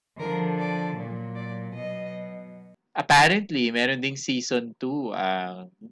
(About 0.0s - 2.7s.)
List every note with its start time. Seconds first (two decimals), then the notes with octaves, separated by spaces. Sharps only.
0.18 D3 F3 A#4
0.58 D5
0.96 A#2 F#3
1.35 D5
1.74 B2 F#3 D#5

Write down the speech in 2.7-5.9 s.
Apparently, meron ding season 2 ang